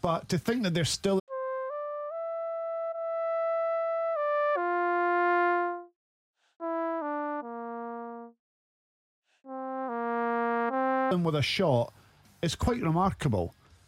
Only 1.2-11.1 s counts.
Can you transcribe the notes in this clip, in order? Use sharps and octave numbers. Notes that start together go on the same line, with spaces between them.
C5
D5
E5
E5
D5
F4
E4
D4
A#3
C4
A#3
C4